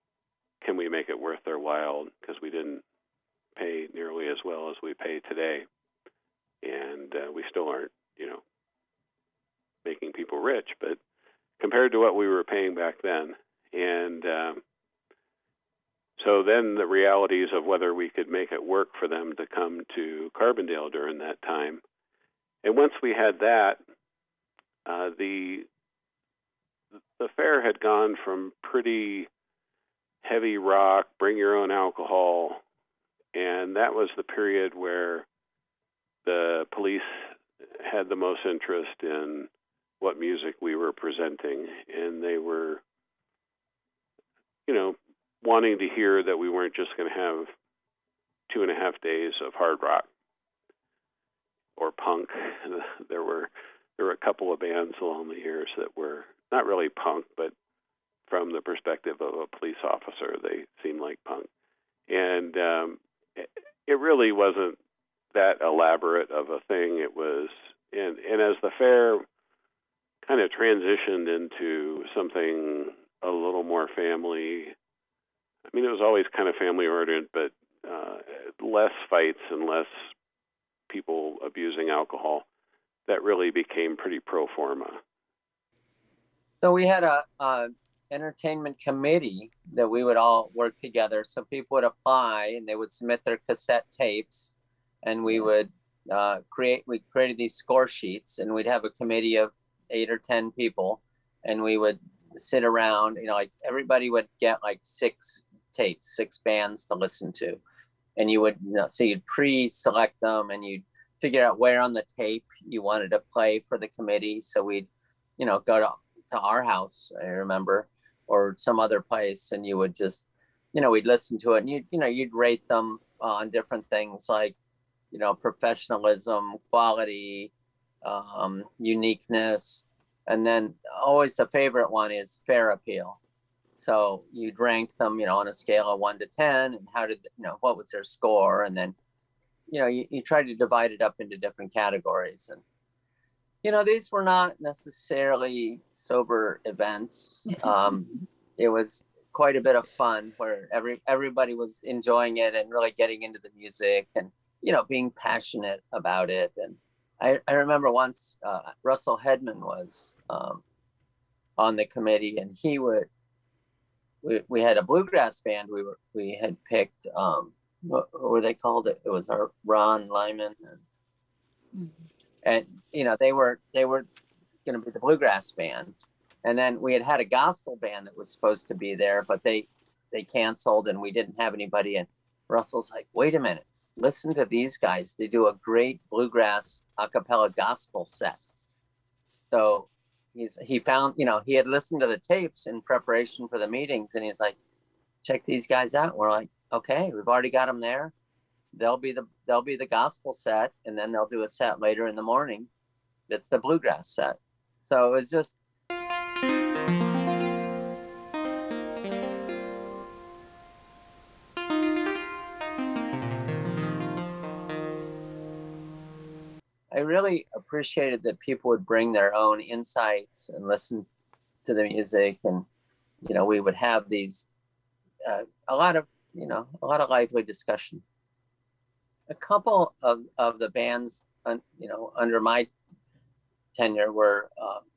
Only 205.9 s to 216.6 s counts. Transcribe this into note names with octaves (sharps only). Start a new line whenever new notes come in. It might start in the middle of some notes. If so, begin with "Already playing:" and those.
Already playing: F4
F4
F4
C4
D#4
D#3
F3
A#3
C4
F4
F4
D#4
C4
A#3
A#3
G3
A#3
C4
F4
F4
D#4
F4
F4
G4
F4
D#4
C4
A#3
C3
A#2
C3
D#3
F3
D#3
F3
F4
F3
D#3
D#3